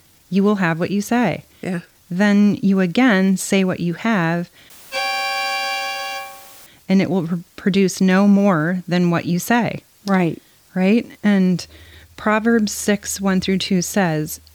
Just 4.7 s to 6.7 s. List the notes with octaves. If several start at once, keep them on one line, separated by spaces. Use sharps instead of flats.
C#5 G5